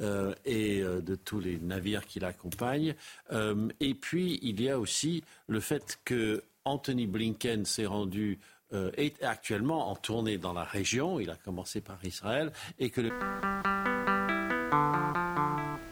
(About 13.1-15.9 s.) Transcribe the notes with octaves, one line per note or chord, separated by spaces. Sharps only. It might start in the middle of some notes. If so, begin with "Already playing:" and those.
Already playing: B3
G3
G3
G3
B3
G3
E4
B3
D3
F3
F3
D3
E4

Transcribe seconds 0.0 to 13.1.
et de tous les navires qui l'accompagnent. et puis il y a aussi le fait que Anthony Blinken s'est rendu est actuellement en tournée dans la région, il a commencé par Israël, et que le